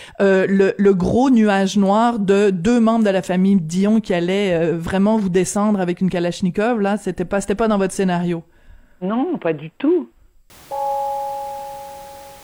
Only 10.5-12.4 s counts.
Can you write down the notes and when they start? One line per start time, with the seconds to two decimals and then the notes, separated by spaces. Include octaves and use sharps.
10.71 C#5 G#5 A5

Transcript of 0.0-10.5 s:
euh, le, le gros nuage noir de deux membres de la famille Dion qui allaient euh, vraiment vous descendre avec une Kalachnikov. Là, c'était pas, c'était pas dans votre scénario. non, pas du tout.